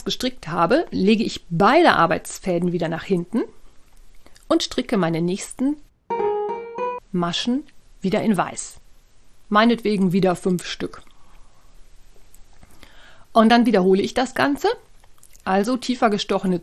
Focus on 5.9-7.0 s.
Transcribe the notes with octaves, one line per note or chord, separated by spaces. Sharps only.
A#4
G#4
A#4
B4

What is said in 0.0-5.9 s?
gestrickt habe, lege ich beide Arbeitsfäden wieder nach hinten und stricke meine nächsten